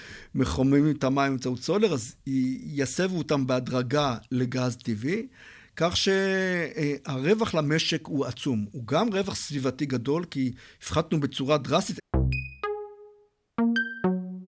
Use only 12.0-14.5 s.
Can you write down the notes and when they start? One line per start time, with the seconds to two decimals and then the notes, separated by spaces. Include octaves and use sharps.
12.14 C2
12.32 D#7
12.63 G#4
13.58 A#3
13.76 G6
14.04 F#3